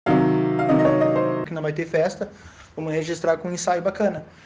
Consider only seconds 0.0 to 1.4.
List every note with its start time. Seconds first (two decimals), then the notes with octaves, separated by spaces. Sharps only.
0.06 C3 D#3 F#3 F5
0.59 F5
0.69 C3 D#3 F#3 D#5
0.79 D#5
0.85 C#5
1.01 D#5
1.16 C5